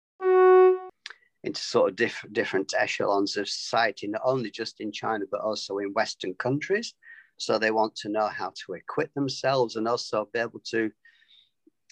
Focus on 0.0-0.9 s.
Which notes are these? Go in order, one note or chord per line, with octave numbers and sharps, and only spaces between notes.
F#4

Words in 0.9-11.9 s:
into sort of diff- different echelons of society, not only just in China but also in Western countries. So they want to know how to equip themselves and also be able to